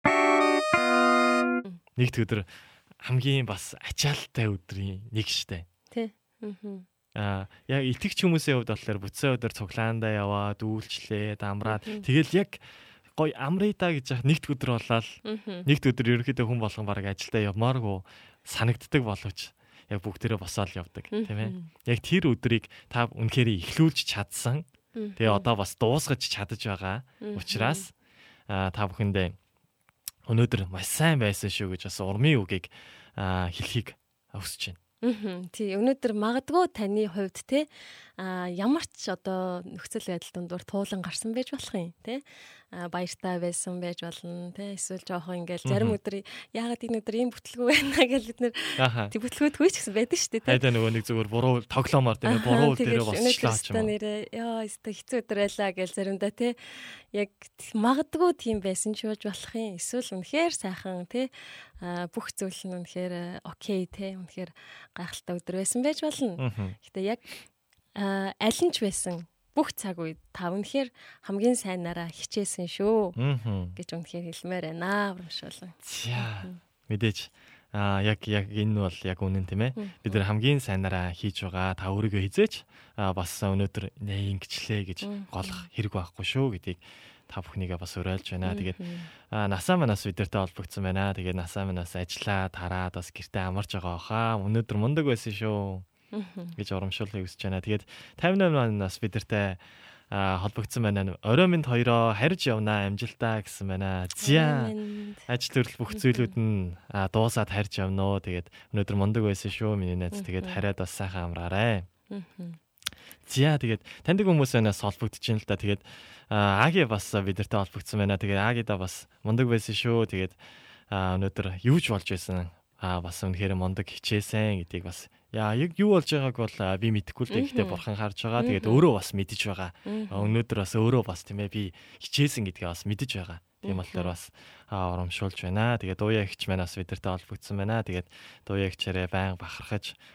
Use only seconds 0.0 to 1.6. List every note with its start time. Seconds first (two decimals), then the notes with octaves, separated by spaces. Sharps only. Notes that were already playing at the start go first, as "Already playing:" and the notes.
0.06 D4 F#4 G4 E5 C#6
0.40 D#5 D#6
0.74 B3 F4